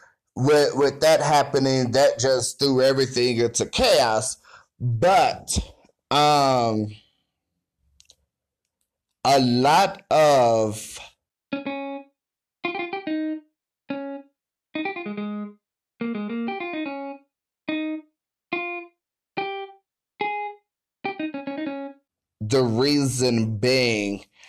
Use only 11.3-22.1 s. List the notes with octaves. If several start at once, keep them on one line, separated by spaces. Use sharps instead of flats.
C#4
C#4
F4
G4
F4
G4
D#4
C#4
D#4
G4
F4
G#3
G#3
A#3
G#3
A#3
G4
F4
D#4
C#4
D#4
F4
G4
G#4
G4
D#4
C#4
C#4
D#4
C#4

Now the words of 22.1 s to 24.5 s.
the reason being